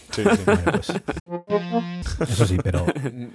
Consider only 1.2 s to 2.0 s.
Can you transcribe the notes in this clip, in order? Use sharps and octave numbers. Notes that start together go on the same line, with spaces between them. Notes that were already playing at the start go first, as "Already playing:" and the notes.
F3
F3 G#3
A#3